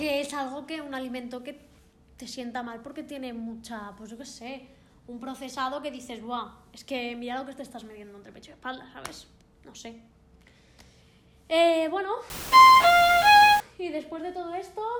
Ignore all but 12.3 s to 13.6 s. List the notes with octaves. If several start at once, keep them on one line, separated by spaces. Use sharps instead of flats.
C6
F5
G#5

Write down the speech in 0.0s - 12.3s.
que es algo que un alimento que te sienta mal porque tiene mucha, pues yo qué sé, un procesado que dices, buah, es que mira lo que te estás metiendo entre pecho y espalda, ¿sabes? No sé. Eh, bueno,